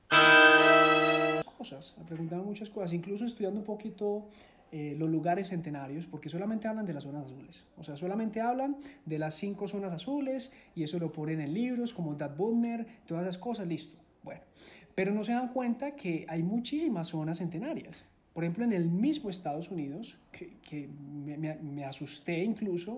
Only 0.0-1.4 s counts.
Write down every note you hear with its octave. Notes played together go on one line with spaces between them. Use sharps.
D#3 E4 G6
E5